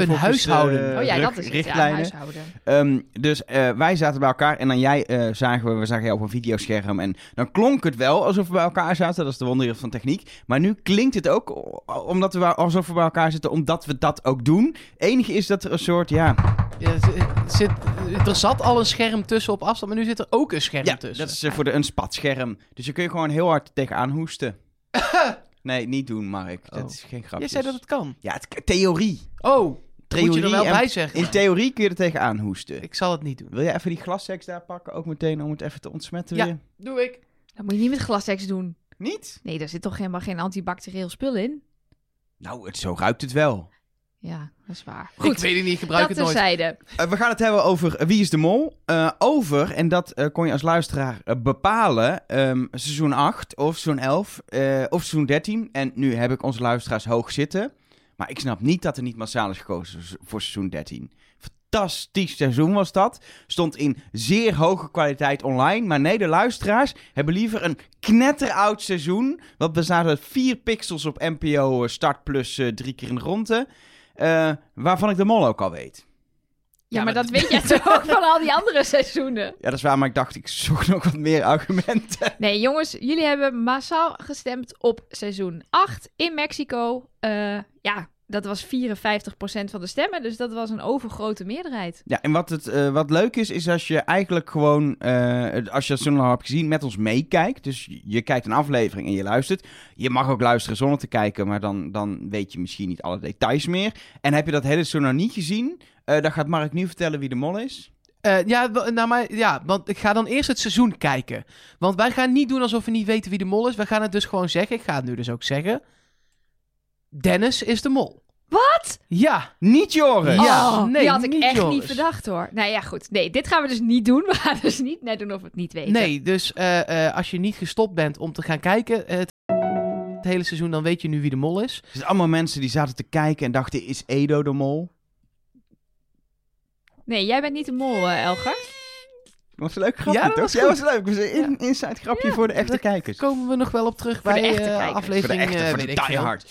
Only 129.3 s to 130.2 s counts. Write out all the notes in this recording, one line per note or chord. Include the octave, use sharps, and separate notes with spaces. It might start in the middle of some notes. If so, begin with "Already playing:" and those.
F#3 E5
F#5
F#3
E5
F#3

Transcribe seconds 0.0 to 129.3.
een huishouden. eh, oh ja, dat is het. Ja, een richtlijnen. huishouden. Ehm, dus eh, wij zaten bij elkaar en dan jij eh, zagen we, we zagen jou op een videoscherm en dan klonk het wel alsof we bij elkaar zaten. Dat is de wonderen van techniek. Maar nu klinkt het ook omdat we alsof we bij elkaar zitten, omdat we dat ook doen. Enige is dat er een soort, ja, Ja, er zit, er zat al een scherm tussen op afstand, maar nu zit er ook een scherm ja tussen. dat is voor de, een spatscherm. Dus je kun je gewoon heel hard tegenaan hoesten. nee, niet doen, Mark. Oh. Dat is geen grapje. Jij zei dat het kan. Ja, het, theorie. Oh, moet je Theorie er wel bij zeggen. In theorie kun je er tegenaan hoesten. Ik zal het niet doen. Wil jij even die glasseks daar pakken, ook meteen om het even te ontsmetten Ja. weer? Doe ik. Dat moet je niet met glasex doen. Niet? Nee, daar zit toch helemaal geen antibacterieel spul in? Nou, het, zo ruikt het wel. Ja, dat is waar. ik weet het niet, ik gebruik dat het nooit. terzijde. Eh, we gaan het hebben over Wie is de Mol. Eh, over, en dat eh, kon je als luisteraar bepalen, ehm, seizoen 8 of seizoen 11 eh, of seizoen 13. En nu heb ik onze luisteraars hoog zitten. Maar ik snap niet dat er niet massaal is gekozen voor seizoen 13. Fantastisch seizoen was dat. Stond in zeer hoge kwaliteit online. Maar nee, de luisteraars hebben liever een knetteroud seizoen. Wat bestaat uit 4 pixels op NPO Start plus drie keer in de ronde. Eh, waarvan ik de mol ook al weet. Ja, Ja, maar maar- dat weet jij toch ook van al die andere seizoenen? Ja, dat is waar, maar ik dacht, ik zoek nog wat meer argumenten. Nee, jongens, jullie hebben massaal gestemd op seizoen 8 in Mexico. Eh, ja, dat was 54% van de stemmen, dus dat was een overgrote meerderheid. Ja, en wat, het, eh, wat leuk is, is als je eigenlijk gewoon, eh, als je het zo al hebt gezien, met ons meekijkt. Dus je, kijkt een aflevering en je luistert. Je mag ook luisteren zonder te kijken, maar dan, dan weet je misschien niet alle details meer. En heb je dat hele seizoen nog niet gezien, eh, dan gaat Mark nu vertellen wie de mol is. Eh, ja, nou, maar, ja, want ik ga dan eerst het seizoen kijken. Want wij gaan niet doen alsof we niet weten wie de mol is. We gaan het dus gewoon zeggen. Ik ga het nu dus ook zeggen. Dennis is de mol. Wat? Ja. Niet Joris. Ja, oh, nee, die had ik niet echt Joris. niet verdacht hoor. Nou ja, goed. Nee, dit gaan we dus niet doen. We gaan dus niet net doen of we het niet weten. Nee, dus eh, eh, als je niet gestopt bent om te gaan kijken eh, het